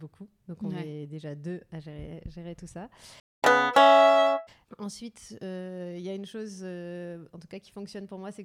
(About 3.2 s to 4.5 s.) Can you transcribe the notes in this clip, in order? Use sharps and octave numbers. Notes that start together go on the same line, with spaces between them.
C#3 B3
C#4 E5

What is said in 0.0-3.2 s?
beaucoup. Donc on est déjà deux à gérer, tout ça.